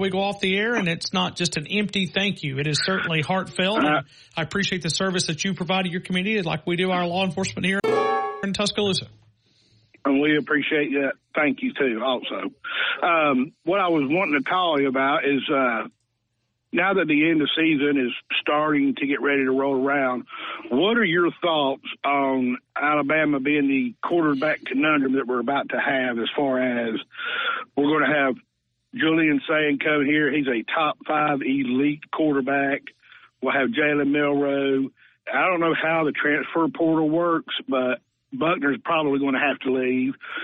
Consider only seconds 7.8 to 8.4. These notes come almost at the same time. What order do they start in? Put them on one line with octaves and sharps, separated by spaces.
A4 G#4 C#5 G5